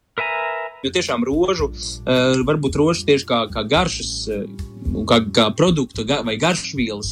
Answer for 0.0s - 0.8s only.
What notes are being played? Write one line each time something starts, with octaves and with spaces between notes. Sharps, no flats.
A#4 B4 E5 G#5 A#5